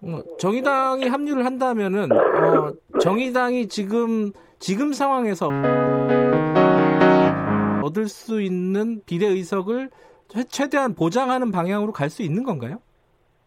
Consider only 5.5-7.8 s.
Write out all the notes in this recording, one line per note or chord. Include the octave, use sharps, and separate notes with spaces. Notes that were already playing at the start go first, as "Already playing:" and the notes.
Already playing: C#3
B3 G#4 B4 D#5
C#3
B3 G#4 B4 D#5
D#3
F#3 C#4 F#4 D#5
D#3
F#3 C#4 F#4 D#5
G#1
G#2 G#3